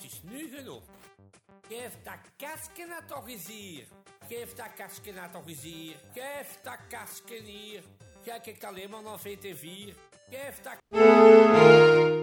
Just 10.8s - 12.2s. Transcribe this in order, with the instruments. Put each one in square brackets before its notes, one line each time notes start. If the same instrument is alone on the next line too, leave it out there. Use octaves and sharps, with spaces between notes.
[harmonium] A3 G#4 [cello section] B3 A4
[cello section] D#3 F4 A#4